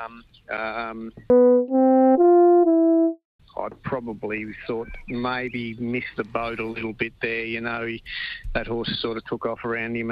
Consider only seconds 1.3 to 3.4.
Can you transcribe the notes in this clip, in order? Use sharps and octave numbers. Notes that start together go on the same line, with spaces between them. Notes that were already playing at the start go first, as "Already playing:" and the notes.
Already playing: B3
C4
F4
E4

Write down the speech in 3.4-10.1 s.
I probably thought maybe missed the boat a little bit there. You know, he, that horse sort of took off around him.